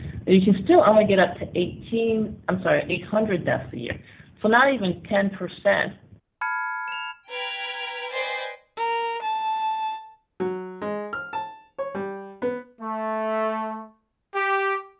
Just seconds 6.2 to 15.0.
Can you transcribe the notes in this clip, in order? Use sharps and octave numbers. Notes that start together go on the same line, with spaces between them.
A5 B5 F6 G#6 C#7
E7 F7
B4 G5 A#5 F6 G#6 D7
B4 C5 D5 D#5 G5 G#5
A#4
A5
F#3
G#3
F6
A5
C#5
G3
B3
A3
G4